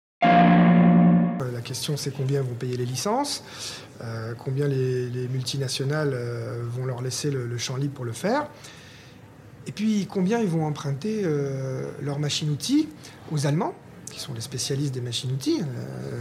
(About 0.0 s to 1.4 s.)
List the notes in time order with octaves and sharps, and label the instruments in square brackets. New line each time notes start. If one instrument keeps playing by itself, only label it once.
[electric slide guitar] F3 F#3 A#3 D4 C#5 F5